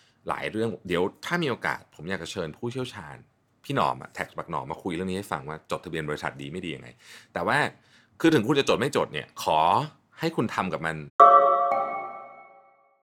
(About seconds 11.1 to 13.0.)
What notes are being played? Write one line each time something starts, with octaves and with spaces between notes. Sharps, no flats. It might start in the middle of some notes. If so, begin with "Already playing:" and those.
G#4 C#5 F5 C#6 D6 E6
G5